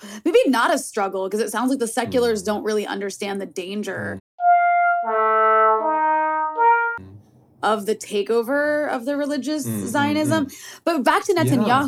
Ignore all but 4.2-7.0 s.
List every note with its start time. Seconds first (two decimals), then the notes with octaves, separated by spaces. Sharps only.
4.40 F5
5.04 A3
5.80 D#4
6.57 A#4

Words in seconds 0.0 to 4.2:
maybe not a struggle because it sounds like the seculars mm. don't really understand the danger.